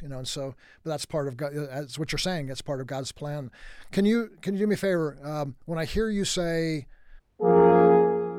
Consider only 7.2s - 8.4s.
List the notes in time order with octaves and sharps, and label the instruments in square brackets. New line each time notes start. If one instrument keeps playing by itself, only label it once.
[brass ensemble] F#2 F3 A#3 G#4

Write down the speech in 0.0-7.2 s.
You know, and so but that's part of. That's what you're saying. It's part of God's plan. Can you can you do me a favor? Um, when I hear you say